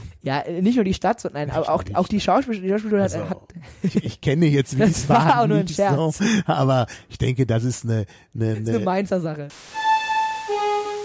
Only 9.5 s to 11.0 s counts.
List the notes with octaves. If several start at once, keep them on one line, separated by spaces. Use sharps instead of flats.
A5
G#4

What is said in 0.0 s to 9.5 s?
Ja, nicht nur die Stadt, sondern aber auch, die auch die Schauspiel, die Schauspielschule hat, Also, hat, ich, ich kenne jetzt Wiesbaden nicht so, aber ich denke, das ist eine, eine, ist eine eine Mainzer Sache.